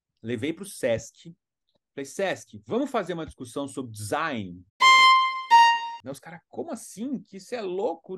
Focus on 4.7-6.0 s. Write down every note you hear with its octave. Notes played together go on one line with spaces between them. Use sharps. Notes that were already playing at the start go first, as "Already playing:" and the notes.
C6
A#5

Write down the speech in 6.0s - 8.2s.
Os caras, como assim? Que isso é louco?